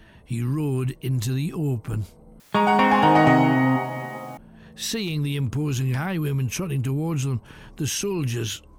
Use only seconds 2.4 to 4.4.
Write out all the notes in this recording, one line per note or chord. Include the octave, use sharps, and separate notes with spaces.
G#3 A#5 C#6
F#5 A#5
C4 A#5 C#6
G#5 C6
D#3 F#5 A#5
D#5 F#5
C3 D#5 F#5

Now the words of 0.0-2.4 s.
he rode into the open.